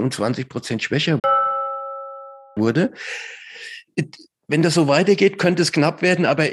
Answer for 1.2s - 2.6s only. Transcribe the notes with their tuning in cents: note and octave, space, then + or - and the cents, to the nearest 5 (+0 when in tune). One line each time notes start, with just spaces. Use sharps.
C#5 -25 G#5 -45 E6 +0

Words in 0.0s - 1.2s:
um 20 Prozent schwächer